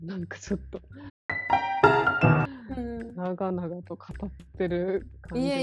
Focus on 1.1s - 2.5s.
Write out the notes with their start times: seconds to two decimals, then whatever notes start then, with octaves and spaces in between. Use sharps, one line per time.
1.30 B6
1.50 G5 A#5
1.83 C2 E4 G#4 A5 A#5 F6
2.07 F6
2.21 D#2 B2 E3 E7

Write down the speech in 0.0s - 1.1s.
なんかちょっと、